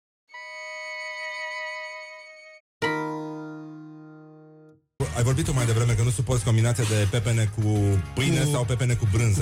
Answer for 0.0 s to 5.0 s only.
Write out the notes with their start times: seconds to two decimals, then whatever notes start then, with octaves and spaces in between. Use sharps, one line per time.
0.34 D#5 B5 C#7
2.82 D#3 F4 A#4 B5